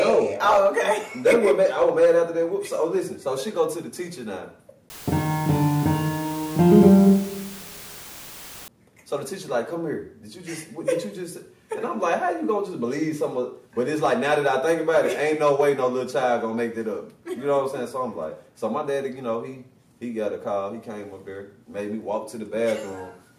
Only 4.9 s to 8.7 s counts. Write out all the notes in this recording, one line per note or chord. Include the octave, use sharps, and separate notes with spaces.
D3
D#3
D3
D#3
F3
G#3
G3